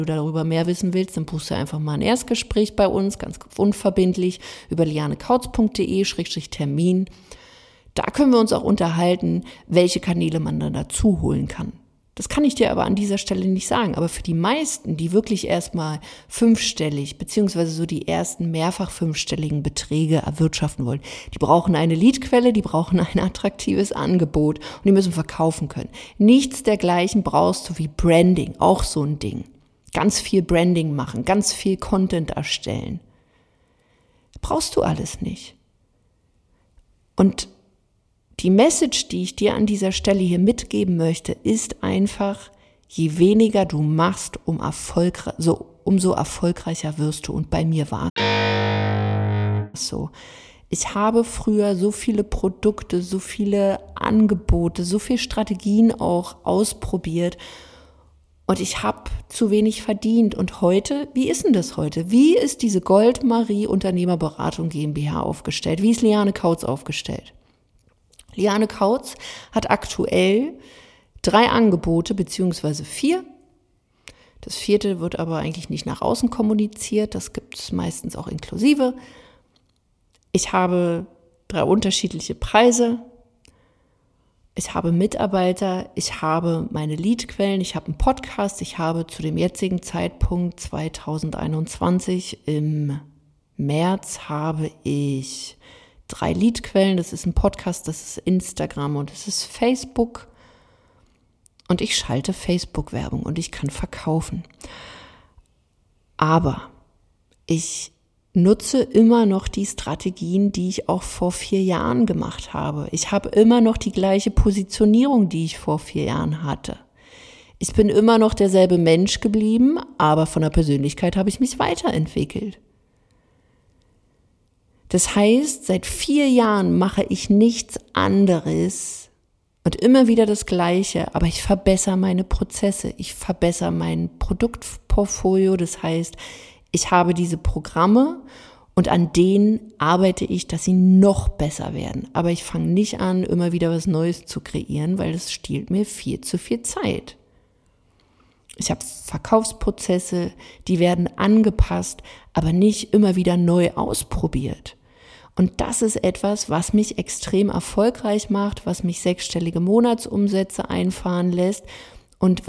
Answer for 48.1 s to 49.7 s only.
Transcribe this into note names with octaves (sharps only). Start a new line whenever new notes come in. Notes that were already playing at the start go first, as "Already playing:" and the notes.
G#2 A#4